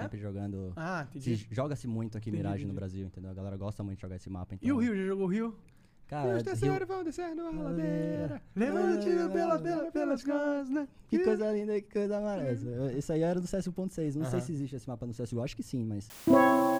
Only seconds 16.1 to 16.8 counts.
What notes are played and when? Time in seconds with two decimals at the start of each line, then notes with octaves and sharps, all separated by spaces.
16.27 E4
16.30 C4
16.33 C#5